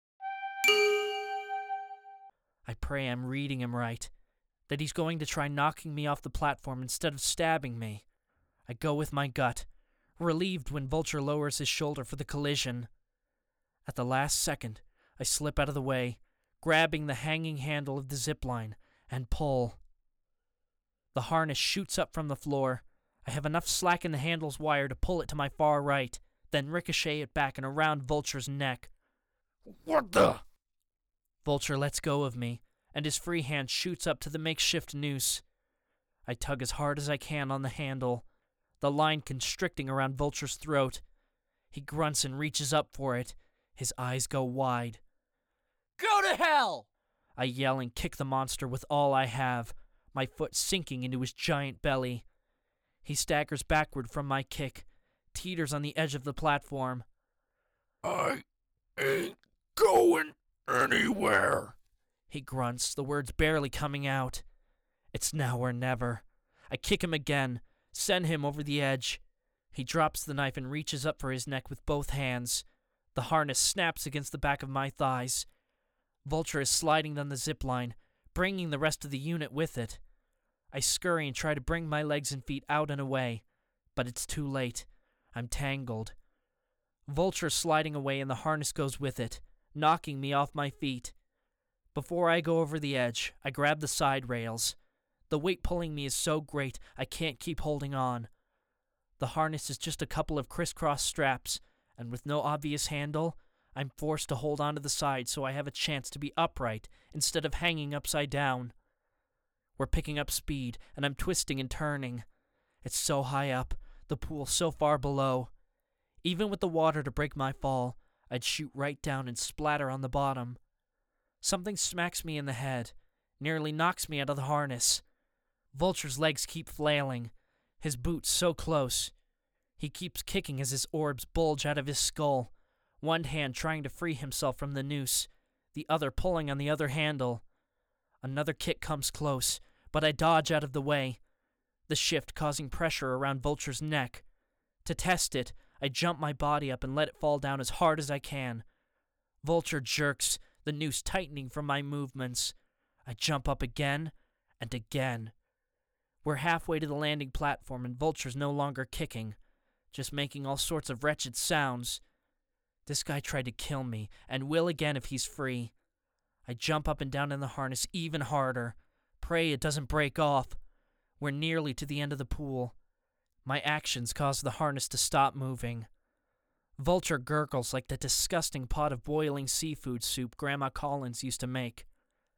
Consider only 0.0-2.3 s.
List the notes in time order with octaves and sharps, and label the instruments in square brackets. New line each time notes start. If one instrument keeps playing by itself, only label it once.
[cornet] G5
[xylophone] G#4 D7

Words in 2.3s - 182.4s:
I pray I'm reading him right, that he's going to try knocking me off the platform instead of stabbing me. I go with my gut, relieved when Vulture lowers his shoulder for the collision. At the last second, I slip out of the way, grabbing the hanging handle of the zip line, and pull. The harness shoots up from the floor. I have enough slack in the handle's wire to pull it to my far right, then ricochet it back and around Vulture's neck. What the? Vulture lets go of me, and his free hand shoots up to the makeshift noose. I tug as hard as I can on the handle, the line constricting around Vulture's throat. He grunts and reaches up for it. His eyes go wide. Go to hell! I yell and kick the monster with all I have, my foot sinking into his giant belly. He staggers backward from my kick, teeters on the edge of the platform. I ain't going anywhere. He grunts, the words barely coming out. It's now or never. I kick him again, Send him over the edge. He drops the knife and reaches up for his neck with both hands. The harness snaps against the back of my thighs. Vulture is sliding down the zip line, bringing the rest of the unit with it. I scurry and try to bring my legs and feet out and away, but it's too late. I'm tangled. Vulture sliding away and the harness goes with it, knocking me off my feet. Before I go over the edge, I grab the side rails. The weight pulling me is so great I can't keep holding on. The harness is just a couple of crisscross straps, and with no obvious handle, I'm forced to hold onto the side so I have a chance to be upright instead of hanging upside down. We're picking up speed, and I'm twisting and turning. It's so high up, the pool so far below. Even with the water to break my fall, I'd shoot right down and splatter on the bottom. Something smacks me in the head, nearly knocks me out of the harness. Vulture's legs keep flailing, his boots so close. He keeps kicking as his orbs bulge out of his skull, one hand trying to free himself from the noose, the other pulling on the other handle. Another kick comes close, but I dodge out of the way, the shift causing pressure around Vulture's neck. To test it, I jump my body up and let it fall down as hard as I can. Vulture jerks, the noose tightening from my movements. I jump up again and again. We're halfway to the landing platform and Vulture's no longer kicking, just making all sorts of wretched sounds. This guy tried to kill me, and will again if he's free. I jump up and down in the harness even harder. Pray it doesn't break off. We're nearly to the end of the pool. My actions cause the harness to stop moving. Vulture gurgles like the disgusting pot of boiling seafood soup Grandma Collins used to make.